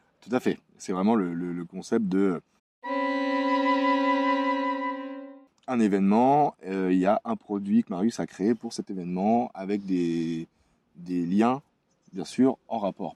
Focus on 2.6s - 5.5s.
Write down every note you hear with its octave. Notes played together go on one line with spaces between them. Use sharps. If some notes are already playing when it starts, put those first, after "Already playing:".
C4 C#4 B5